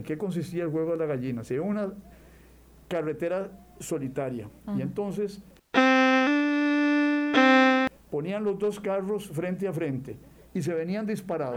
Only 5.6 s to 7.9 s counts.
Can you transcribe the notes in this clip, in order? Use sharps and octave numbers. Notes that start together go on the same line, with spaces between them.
C4
D4
C4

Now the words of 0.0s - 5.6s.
¿En qué consistía el juego de la gallina? Se una carretera solitaria y entonces